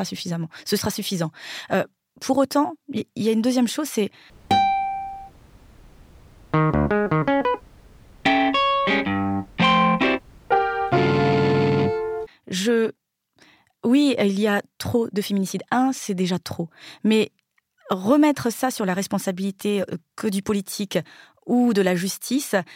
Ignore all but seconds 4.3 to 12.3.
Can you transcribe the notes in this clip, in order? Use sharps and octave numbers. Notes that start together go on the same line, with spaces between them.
G5
D#3
D2
G#3
D#3
C#4
B4
C#4 A4 E5 G5
C#5
G3 G#3 C#4
G2
F3 A3 C5 F#5 G5 C6
C4 E4 F#4 G4 C5 D5
G4 A#4
G2 C#3 F4 F#4 A4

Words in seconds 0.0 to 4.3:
Ce sera suffisant. Pour autant, il y a une deuxième chose, c'est